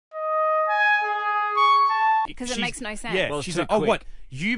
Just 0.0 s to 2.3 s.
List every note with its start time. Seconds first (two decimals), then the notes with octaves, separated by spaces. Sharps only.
0.14 D#5
0.68 G#5
1.04 G#4
1.57 C#6
1.91 A5